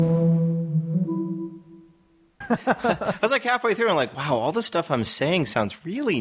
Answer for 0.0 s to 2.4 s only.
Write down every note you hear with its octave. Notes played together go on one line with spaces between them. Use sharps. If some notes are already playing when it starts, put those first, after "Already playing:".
Already playing: E3
D#3
E3
F#3
E4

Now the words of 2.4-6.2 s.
I was like halfway through, I'm like, wow, all the stuff I'm saying sounds really